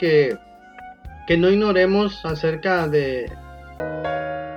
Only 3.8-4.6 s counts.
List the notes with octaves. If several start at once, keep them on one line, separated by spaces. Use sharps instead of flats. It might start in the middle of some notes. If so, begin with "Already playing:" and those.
Already playing: D#2 D#3 B4 D#5
C#5 F5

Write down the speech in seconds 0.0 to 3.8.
que, que no ignoremos acerca de,